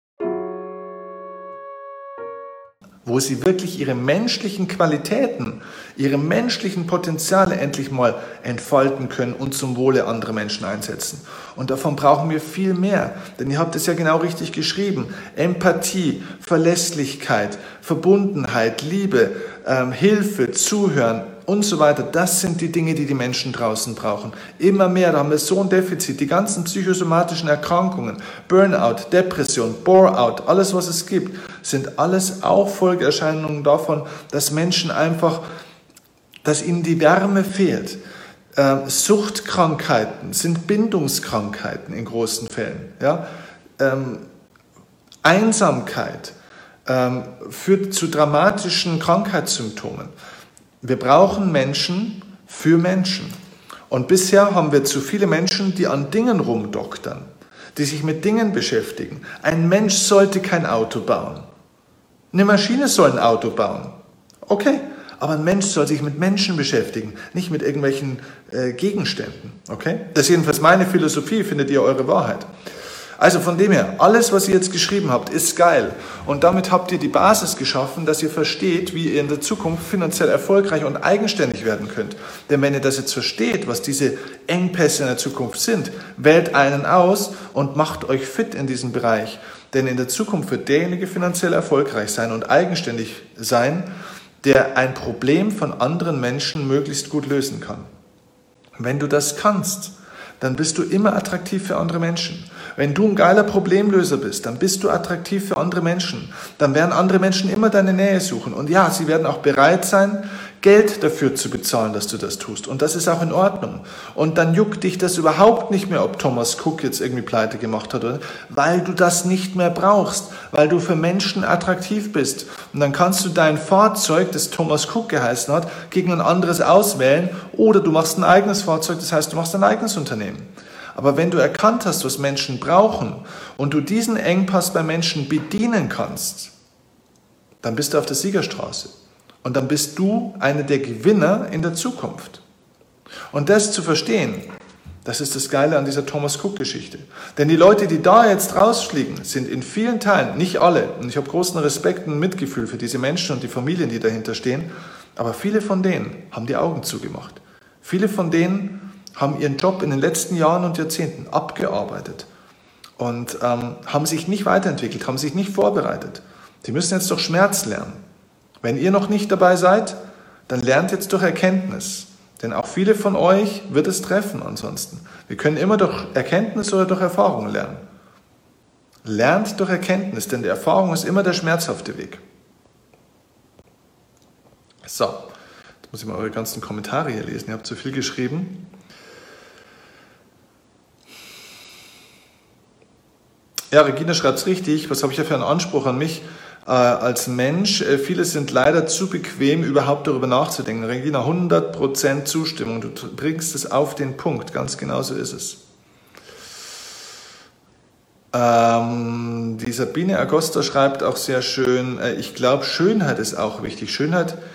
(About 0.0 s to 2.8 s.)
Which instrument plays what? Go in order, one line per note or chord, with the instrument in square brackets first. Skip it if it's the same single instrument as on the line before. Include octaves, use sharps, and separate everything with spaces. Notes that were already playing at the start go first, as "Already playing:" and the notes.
[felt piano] F#3 E4 F4 [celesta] G#4 [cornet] C#5
[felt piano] A#4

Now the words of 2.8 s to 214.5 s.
wo sie wirklich ihre menschlichen Qualitäten, ihre menschlichen Potenziale endlich mal entfalten können und zum Wohle anderer Menschen einsetzen. Und davon brauchen wir viel mehr, denn ihr habt es ja genau richtig geschrieben. Empathie, Verlässlichkeit, Verbundenheit, Liebe, ähm, Hilfe, Zuhören, und so weiter. Das sind die Dinge, die die Menschen draußen brauchen. Immer mehr, da haben wir so ein Defizit. Die ganzen psychosomatischen Erkrankungen, Burnout, Depression, Bore-out, alles, was es gibt, sind alles auch Folgeerscheinungen davon, dass Menschen einfach, dass ihnen die Wärme fehlt. Ähm, Suchtkrankheiten sind Bindungskrankheiten in großen Fällen. Ja? Ähm, Einsamkeit ähm, führt zu dramatischen Krankheitssymptomen. Wir brauchen Menschen für Menschen. Und bisher haben wir zu viele Menschen, die an Dingen rumdoktern, die sich mit Dingen beschäftigen. Ein Mensch sollte kein Auto bauen. Eine Maschine soll ein Auto bauen. Okay, aber ein Mensch soll sich mit Menschen beschäftigen, nicht mit irgendwelchen äh, Gegenständen. Okay? Das ist jedenfalls meine Philosophie, findet ihr eure Wahrheit. Also von dem her, alles, was ihr jetzt geschrieben habt, ist geil. Und damit habt ihr die Basis geschaffen, dass ihr versteht, wie ihr in der Zukunft finanziell erfolgreich und eigenständig werden könnt. Denn wenn ihr das jetzt versteht, was diese Engpässe in der Zukunft sind, wählt einen aus und macht euch fit in diesem Bereich. Denn in der Zukunft wird derjenige finanziell erfolgreich sein und eigenständig sein, der ein Problem von anderen Menschen möglichst gut lösen kann. Wenn du das kannst, dann bist du immer attraktiv für andere Menschen. Wenn du ein geiler Problemlöser bist, dann bist du attraktiv für andere Menschen. Dann werden andere Menschen immer deine Nähe suchen. Und ja, sie werden auch bereit sein, Geld dafür zu bezahlen, dass du das tust. Und das ist auch in Ordnung. Und dann juckt dich das überhaupt nicht mehr, ob Thomas Cook jetzt irgendwie pleite gemacht hat, oder? weil du das nicht mehr brauchst, weil du für Menschen attraktiv bist. Und dann kannst du dein Fahrzeug, das Thomas Cook geheißen hat, gegen ein anderes auswählen oder du machst ein eigenes Fahrzeug, das heißt, du machst ein eigenes Unternehmen. Aber wenn du erkannt hast, was Menschen brauchen und du diesen Engpass bei Menschen bedienen kannst, dann bist du auf der Siegerstraße. Und dann bist du einer der Gewinner in der Zukunft. Und das zu verstehen, das ist das Geile an dieser Thomas Cook-Geschichte. Denn die Leute, die da jetzt rausfliegen, sind in vielen Teilen, nicht alle, und ich habe großen Respekt und Mitgefühl für diese Menschen und die Familien, die dahinter stehen, Aber viele von denen haben die Augen zugemacht. Viele von denen haben ihren Job in den letzten Jahren und Jahrzehnten abgearbeitet und ähm, haben sich nicht weiterentwickelt, haben sich nicht vorbereitet. Die müssen jetzt durch Schmerz lernen. Wenn ihr noch nicht dabei seid, dann lernt jetzt durch Erkenntnis. Denn auch viele von euch wird es treffen ansonsten. Wir können immer durch Erkenntnis oder durch Erfahrung lernen. Lernt durch Erkenntnis, denn die Erfahrung ist immer der schmerzhafte Weg. So, jetzt muss ich mal eure ganzen Kommentare hier lesen. Ihr habt zu viel geschrieben. Ja, Regina schreibt es richtig. Was habe ich ja für einen Anspruch an mich äh, als Mensch? Äh, viele sind leider zu bequem, überhaupt darüber nachzudenken. Regina, 100% Zustimmung. Du bringst es auf den Punkt. Ganz genau so ist es. Ähm, die Sabine Agosta schreibt auch sehr schön, äh, ich glaube, Schönheit ist auch wichtig. Schönheit